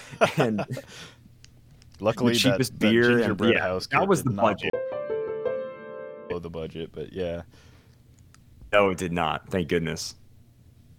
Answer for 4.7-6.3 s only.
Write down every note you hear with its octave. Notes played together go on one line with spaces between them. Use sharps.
C5
D5
A4
A4
C5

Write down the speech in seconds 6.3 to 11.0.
Blow the budget, but yeah, no, it did not. Thank goodness.